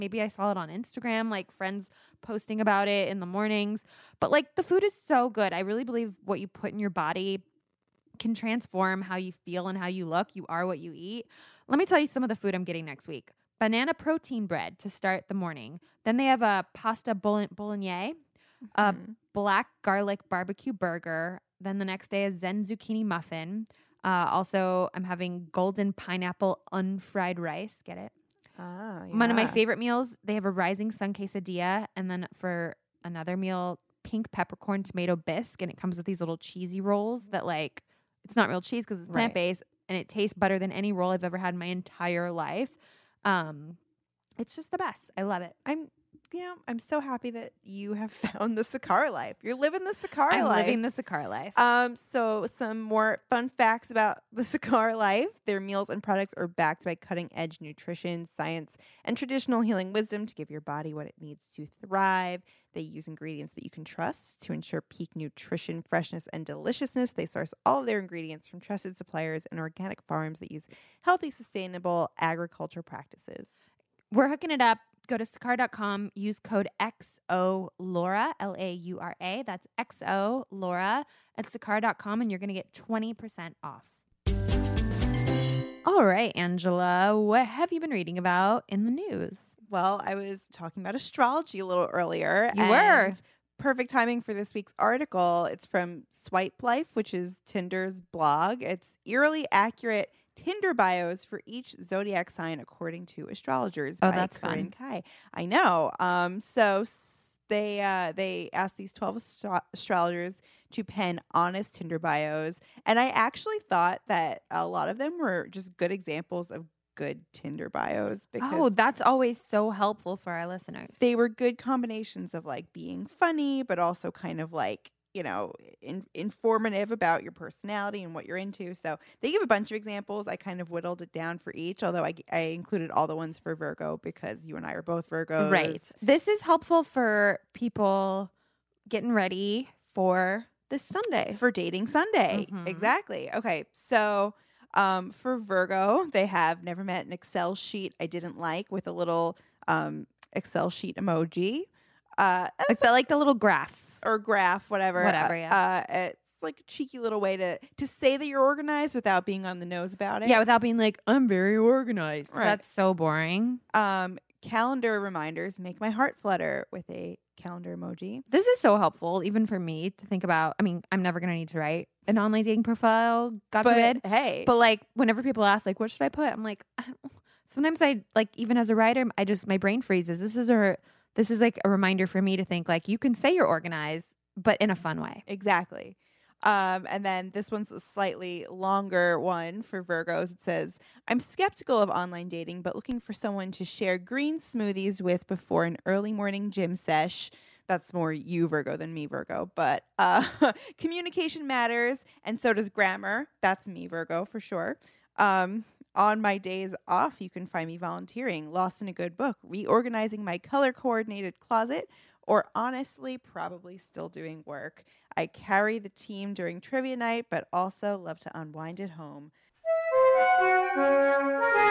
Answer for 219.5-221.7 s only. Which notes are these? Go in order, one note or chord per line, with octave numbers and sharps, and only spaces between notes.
E5
C5
F#5
F#4
G5
C#4
A#4
G#4